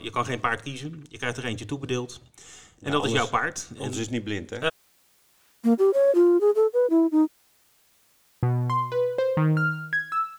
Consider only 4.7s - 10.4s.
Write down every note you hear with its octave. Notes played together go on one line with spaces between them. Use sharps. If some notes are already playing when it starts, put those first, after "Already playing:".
A#3
G4
C#5
F4
G#4
A4
B4
E4
D#4
B2
C6
B4
C5
D#3
F6
G#6
E6